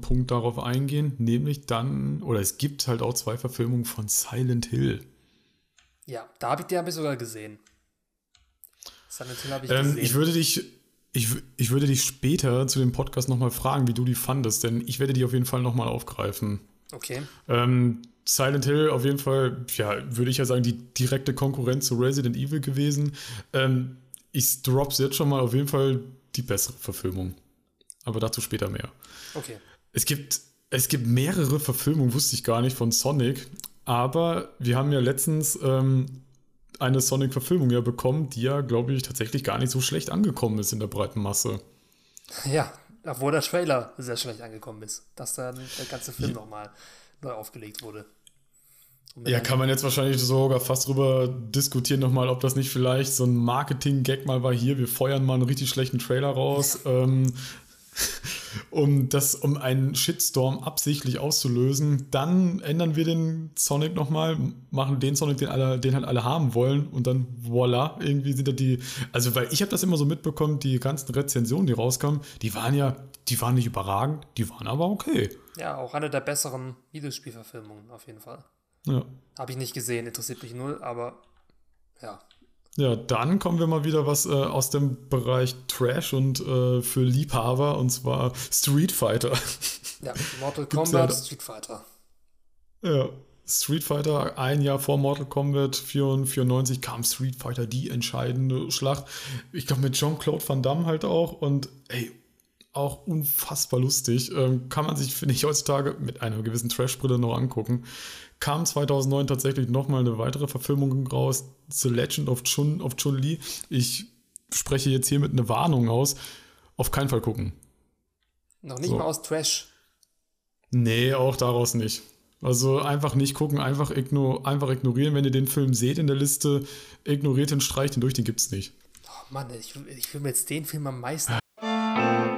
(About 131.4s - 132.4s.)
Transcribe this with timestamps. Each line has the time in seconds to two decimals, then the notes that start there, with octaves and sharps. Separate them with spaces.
131.61 A3 D5 F5
131.96 A#2 B3 C4 A4 G5 A5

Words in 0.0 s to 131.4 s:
Punkt darauf eingehen, nämlich dann, oder es gibt halt auch zwei Verfilmungen von Silent Hill. Ja, da habe ich die habe ich sogar gesehen. Silent Hill habe ich ähm, gesehen. Ich würde dich ich, ich würde dich später zu dem Podcast nochmal fragen, wie du die fandest, denn ich werde die auf jeden Fall nochmal aufgreifen. Okay. Ähm, Silent Hill auf jeden Fall, ja, würde ich ja sagen, die direkte Konkurrenz zu Resident Evil gewesen. Ähm, ich drops jetzt schon mal auf jeden Fall die bessere Verfilmung. Aber dazu später mehr. Okay. Es gibt, es gibt mehrere Verfilmungen, wusste ich gar nicht, von Sonic. Aber wir haben ja letztens ähm, eine Sonic-Verfilmung ja bekommen, die ja, glaube ich, tatsächlich gar nicht so schlecht angekommen ist in der breiten Masse. Ja, obwohl der Trailer sehr schlecht angekommen ist, dass dann der ganze Film nochmal neu aufgelegt wurde. Ja, kann man jetzt wahrscheinlich sogar fast drüber diskutieren nochmal, ob das nicht vielleicht so ein Marketing-Gag mal war. Hier, wir feuern mal einen richtig schlechten Trailer raus. ähm, um das, um einen Shitstorm absichtlich auszulösen. Dann ändern wir den Sonic nochmal, machen den Sonic, den, alle, den halt alle haben wollen und dann voila, irgendwie sind da die, also weil ich habe das immer so mitbekommen, die ganzen Rezensionen, die rauskamen, die waren ja, die waren nicht überragend, die waren aber okay. Ja, auch eine der besseren Videospielverfilmungen auf jeden Fall. Ja. Habe ich nicht gesehen, interessiert mich null, aber ja, ja, dann kommen wir mal wieder was äh, aus dem Bereich Trash und äh, für Liebhaber und zwar Street Fighter. Ja, Mortal Kombat, Street Fighter. Ja, Street Fighter, ein Jahr vor Mortal Kombat 94 kam Street Fighter, die entscheidende Schlacht. Ich glaube mit Jean-Claude Van Damme halt auch und ey, auch unfassbar lustig. Ähm, kann man sich, finde ich, heutzutage mit einer gewissen Trash-Brille noch angucken. Kam 2009 tatsächlich nochmal eine weitere Verfilmung raus, The Legend of Chun, of Chun Li. Ich spreche jetzt hiermit eine Warnung aus. Auf keinen Fall gucken. Noch nicht so. mal aus Trash. Nee, auch daraus nicht. Also einfach nicht gucken, einfach, ignor einfach ignorieren. Wenn ihr den Film seht in der Liste, ignoriert den, streicht ihn durch, den gibt's nicht. Mann, ich, ich will mir jetzt den Film am meisten ah.